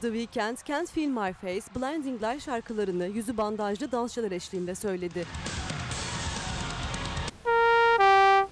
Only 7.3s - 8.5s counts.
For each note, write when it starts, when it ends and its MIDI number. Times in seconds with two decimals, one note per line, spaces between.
7.47 7.98 70
7.99 8.41 67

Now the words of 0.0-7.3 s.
The Weeknd, Can't Feel My Face, Blinding Light şarkılarını yüzü bandajlı dansçılar eşliğinde söyledi.